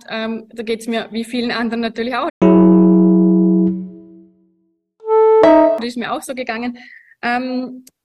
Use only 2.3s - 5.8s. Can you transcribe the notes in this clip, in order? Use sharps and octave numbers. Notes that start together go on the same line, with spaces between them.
F#3 E4 G#4
A4
D#4 E5